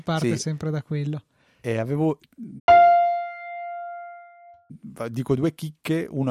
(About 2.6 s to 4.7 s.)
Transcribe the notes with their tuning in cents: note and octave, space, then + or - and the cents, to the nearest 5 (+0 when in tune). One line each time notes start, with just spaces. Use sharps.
F5 -10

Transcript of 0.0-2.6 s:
parte sì. sempre da quello. E avevo,